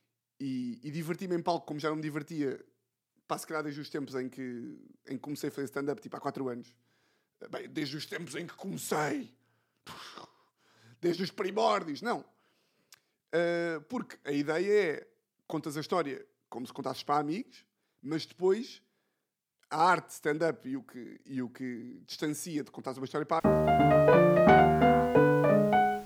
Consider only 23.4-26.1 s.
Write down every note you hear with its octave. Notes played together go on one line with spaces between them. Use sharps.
D#2 D#5
F5
D3 F5
D#5
B4
F3 D5
D#5
D#2 F#5
F5
B3 F5
D3 B4
D5
G#3 D#5
F#5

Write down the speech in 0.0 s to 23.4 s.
e, e diverti-me em palco como já não me divertia, pá, se calhar desde os tempos em que, em que comecei a fazer stand-up, tipo há 4 anos. Bem, desde os tempos em que comecei. Desde os primórdios. Não. Uh, porque a ideia é contas a história como se contasses para amigos, mas depois a arte stand-up e, o que, e o que distancia de contar uma história para